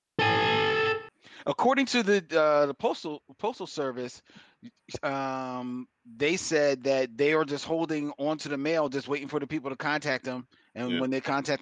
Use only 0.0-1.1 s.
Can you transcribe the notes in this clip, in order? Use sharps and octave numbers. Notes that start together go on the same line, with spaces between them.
A4 G#5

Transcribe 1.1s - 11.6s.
According to the uh, the postal postal service, um, they said that they are just holding onto the mail, just waiting for the people to contact them, and Yeah. when they contact